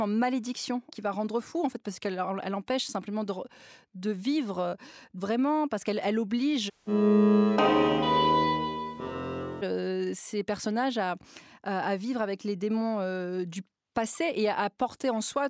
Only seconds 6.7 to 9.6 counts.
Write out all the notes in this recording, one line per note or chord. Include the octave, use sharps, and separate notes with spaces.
A2 G#3
D#2 C#3 C4 D#4
B4
F1 C3